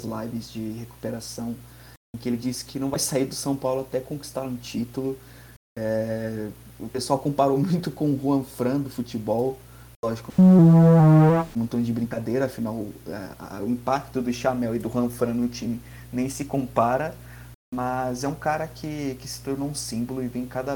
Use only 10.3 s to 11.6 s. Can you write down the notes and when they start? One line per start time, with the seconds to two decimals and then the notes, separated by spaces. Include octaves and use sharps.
10.38 F#3
10.59 E3
11.00 D#3
11.30 E3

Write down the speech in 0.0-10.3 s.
lives de recuperação, em que ele disse que não vai sair do São Paulo até conquistar um título. É, o pessoal comparou muito com o Juan Fran do futebol, lógico,